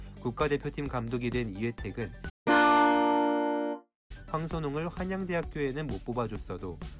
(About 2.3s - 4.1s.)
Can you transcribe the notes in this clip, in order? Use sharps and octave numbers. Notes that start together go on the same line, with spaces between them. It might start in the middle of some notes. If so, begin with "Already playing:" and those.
A#3 D4 F4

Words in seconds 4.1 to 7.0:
황선홍을 한양대학교에는 못 뽑아줬어도